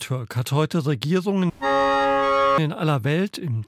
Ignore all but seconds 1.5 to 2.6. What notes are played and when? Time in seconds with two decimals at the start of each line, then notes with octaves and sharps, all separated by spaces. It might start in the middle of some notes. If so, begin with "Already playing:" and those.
1.62 C#4 G#4 A#5
2.22 C#6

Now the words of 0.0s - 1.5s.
Türk hat heute Regierungen